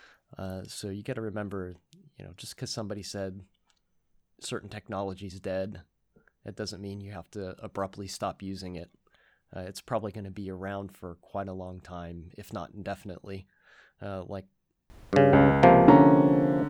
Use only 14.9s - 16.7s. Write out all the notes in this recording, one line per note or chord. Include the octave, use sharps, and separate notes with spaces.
G2 C#3
C#2
C3 F3 A#3
D3 C#4 A#5